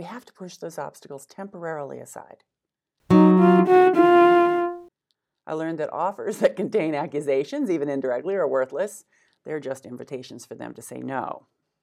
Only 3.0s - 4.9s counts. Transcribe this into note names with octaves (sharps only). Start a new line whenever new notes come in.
F#3 D#4
F4
F#4
F4